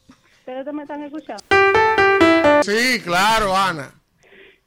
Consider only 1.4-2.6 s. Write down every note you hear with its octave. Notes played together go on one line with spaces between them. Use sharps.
G4
A4
G4
E4
D4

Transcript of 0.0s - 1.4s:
¿Ustedes me están escuchando?